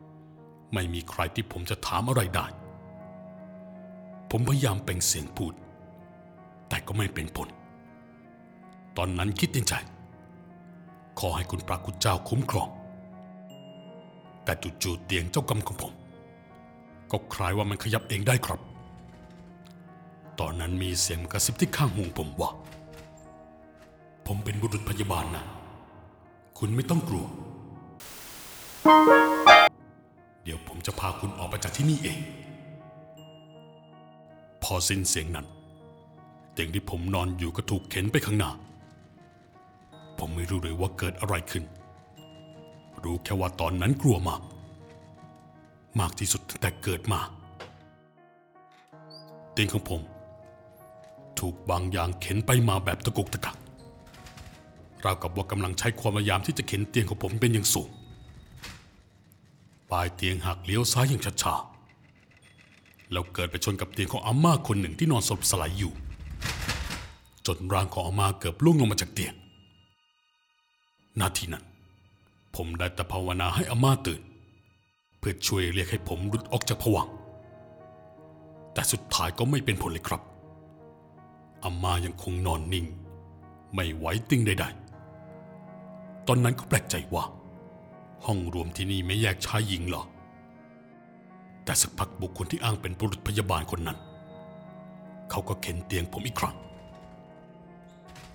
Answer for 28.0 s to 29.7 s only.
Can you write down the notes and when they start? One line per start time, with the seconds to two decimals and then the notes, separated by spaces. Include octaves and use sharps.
28.85 D#4 C6
29.07 A#4 C#5
29.47 D#5 F5 G5 G#5 D6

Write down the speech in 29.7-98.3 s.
เดี๋ยวผมจะพาคุณออกไปจากที่นี่เองพอสิ้นเสียงนั้นเตียงที่ผมนอนอยู่ก็ถูกเข็นไปข้างหน้าผมไม่รู้เลยว่าเกิดอะไรขึ้นรู้แค่ว่าตอนนั้นกลัวมากมากที่สุดตั้งแต่เกิดมาเตียงของผมถูกบางอย่างเข็นไปมาแบบตะกุกตะกักราวกับว่ากำลังใช้ความพยายามที่จะเข็นเตียงของผมเป็นอย่างสูงปลายเตียงหักเลี้ยวซ้ายอย่างช้าๆแล้วเกิดไปชนกับเตียงของอาม่าคนหนึ่งที่นอนสลบสลายอยู่จนร่างของอาม่าเกือบล่วงลงมาจากเตียงนาทีนั้นผมได้แต่ภาวนาให้อาม่าตื่นเพื่อช่วยเรียกให้ผมหลุดออกจากผวังแต่สุดท้ายก็ไม่เป็นผลเลยครับอามายังคงนอนนิ่งไม่ไหวติงใดๆ ตอนนั้นก็แปลกใจว่าห้องรวมที่นี่ไม่แยกชายหญิงเหรอแต่สักพักบุคคลที่อ้างเป็นบุรุษพยาบาลคนนั้นเขาก็เข็นเตียงผมอีกครั้ง